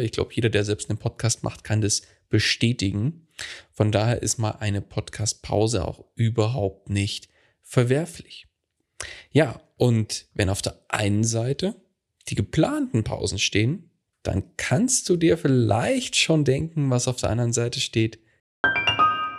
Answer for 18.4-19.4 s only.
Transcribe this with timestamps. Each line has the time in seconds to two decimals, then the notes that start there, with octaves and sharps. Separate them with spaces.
18.64 G6
18.76 D7
18.87 F7
18.99 D#6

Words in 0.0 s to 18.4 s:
Ich glaube, jeder, der selbst einen Podcast macht, kann das bestätigen. Von daher ist mal eine Podcast-Pause auch überhaupt nicht verwerflich. Ja, und wenn auf der einen Seite die geplanten Pausen stehen, dann kannst du dir vielleicht schon denken, was auf der anderen Seite steht.